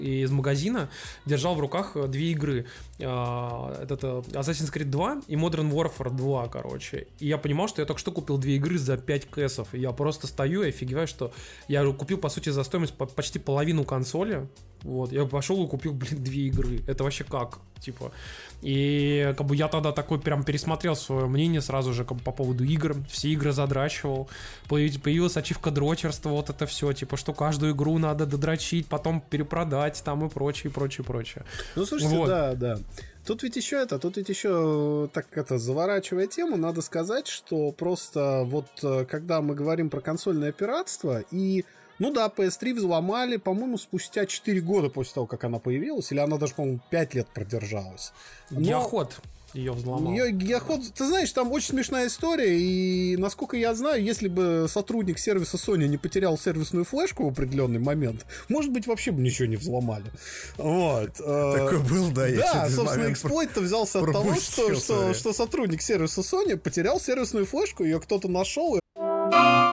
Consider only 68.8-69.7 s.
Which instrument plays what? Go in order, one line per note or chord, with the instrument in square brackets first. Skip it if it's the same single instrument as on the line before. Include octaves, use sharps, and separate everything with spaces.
[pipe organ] G3 E4
[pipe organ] B2 C#4 D#6 [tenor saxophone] F4 [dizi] D6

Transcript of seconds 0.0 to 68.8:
из магазина, держал в руках э, две игры. А, Этот э, Assassin's Creed 2 и Modern Warfare 2, короче. И я понимал, что я только что купил две игры за 5 кэсов. И я просто стою и офигеваю, что я купил, по сути, за стоимость по- почти половину консоли. Вот, я пошел и купил, блин, две игры. Это вообще как? Типа. И как бы я тогда такой прям пересмотрел свое мнение сразу же как бы, по поводу игр. Все игры задрачивал. Появ- Появилась ачивка дрочерства, вот это все. Типа, что каждую игру надо додрочить, потом перепродать там и прочее, прочее, прочее. Ну, слушайте, Вот. да, да. Тут ведь еще это, тут ведь еще, так это, заворачивая тему, надо сказать, что просто вот э, когда мы говорим про консольное пиратство, и, ну да, PS3 взломали, по-моему, спустя 4 года после того, как она появилась, или она даже, по-моему, 5 лет продержалась. Но- Геоход ее взломал. Ее геоход, ты знаешь, там очень смешная история, и насколько я знаю, если бы сотрудник сервиса Sony не потерял сервисную флешку в определенный момент, может быть, вообще бы ничего не взломали. Вот. э, Такой был, да, я да, собственно, эксплойт-то взялся от того, что, что, что сотрудник сервиса Sony потерял сервисную флешку, ее кто-то нашел и